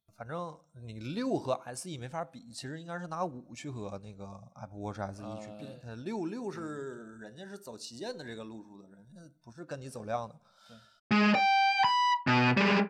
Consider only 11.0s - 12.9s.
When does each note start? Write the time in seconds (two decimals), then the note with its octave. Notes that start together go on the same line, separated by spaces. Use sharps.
11.11 G#3
11.35 G5
11.84 B5
12.27 B2
12.57 G3 G#3